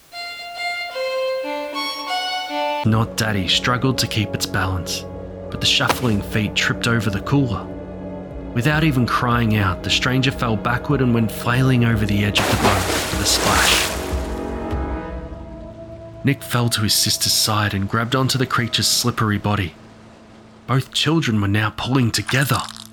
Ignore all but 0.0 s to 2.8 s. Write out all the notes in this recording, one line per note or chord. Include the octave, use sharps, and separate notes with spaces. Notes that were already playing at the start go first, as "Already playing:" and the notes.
F5
F5
C5
D4
C#6
F#5
D4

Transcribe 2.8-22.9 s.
not Daddy struggled to keep its balance, but the shuffling feet tripped over the cooler. Without even crying out, the stranger fell backward and went flailing over the edge of the boat with a splash. Nick fell to his sister's side and grabbed onto the creature's slippery body. Both children were now pulling together,